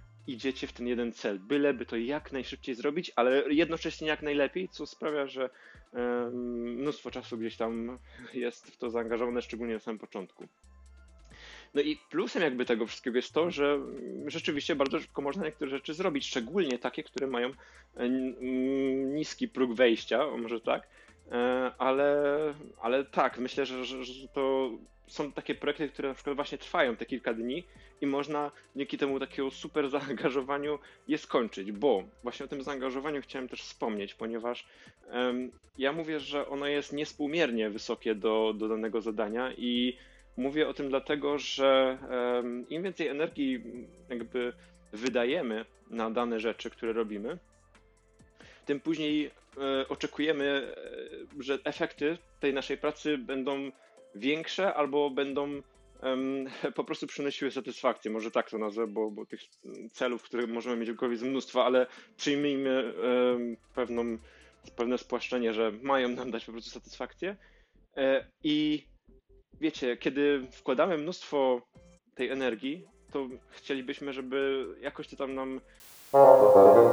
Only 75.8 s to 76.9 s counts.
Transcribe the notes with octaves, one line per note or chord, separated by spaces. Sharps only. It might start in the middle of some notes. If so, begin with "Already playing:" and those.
C#3
C3
G#2
G2
G#2
A#2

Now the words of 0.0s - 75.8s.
idziecie w ten jeden cel, byleby to jak najszybciej zrobić, ale jednocześnie jak najlepiej, co sprawia, że mnóstwo czasu gdzieś tam jest w to zaangażowane, szczególnie na samym początku. No i plusem jakby tego wszystkiego jest to, że rzeczywiście bardzo szybko można niektóre rzeczy zrobić, szczególnie takie, które mają e, niski próg wejścia, może tak, ale, ale tak, myślę, że, że, że to są takie projekty, które na przykład właśnie trwają te kilka dni i można dzięki temu takiego super zaangażowaniu je skończyć, bo właśnie o tym zaangażowaniu chciałem też wspomnieć, ponieważ um, ja mówię, że ono jest niespółmiernie wysokie do, do danego zadania i mówię o tym dlatego, że um, im więcej energii jakby wydajemy na dane rzeczy, które robimy, tym później e, oczekujemy, e, że efekty tej naszej pracy będą większe albo będą po prostu przynosiły satysfakcję, może tak to nazwę, bo, bo tych celów, które możemy mieć w głowie jest mnóstwo, ale przyjmijmy pewną, pewne spłaszczenie, że mają nam dać po prostu satysfakcję e, i wiecie, kiedy wkładamy mnóstwo tej energii, to chcielibyśmy, żeby jakoś to tam nam